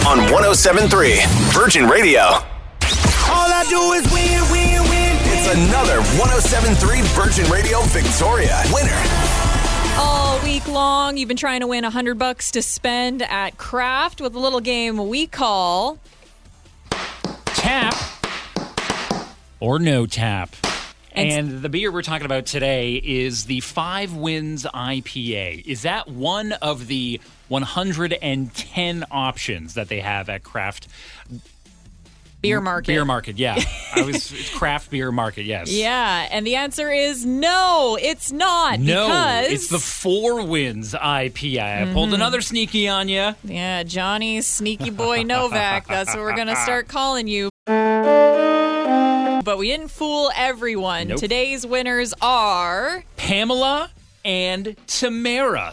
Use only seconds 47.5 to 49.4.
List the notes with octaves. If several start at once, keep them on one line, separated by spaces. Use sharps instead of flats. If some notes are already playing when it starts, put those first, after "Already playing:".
A3
D4
D#4
C4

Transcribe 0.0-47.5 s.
on 1073 Virgin Radio. All I do is win, win, win. It's another 1073 Virgin Radio Victoria winner. All week long, you've been trying to win 100 bucks to spend at Craft with a little game we call tap or no tap. And- And the beer we're talking about today is the Five Wins IPA. Is that one of the 110 options that they have at Craft Beer Market. Beer Market? Yeah, I was it's Craft Beer Market. Yes. Yeah, and the answer is no, it's not. No, because it's the Four Winds IPA. I Mm-hmm. pulled another sneaky on you. Yeah, Johnny Sneaky Boy Novak. That's what we're going to start calling you.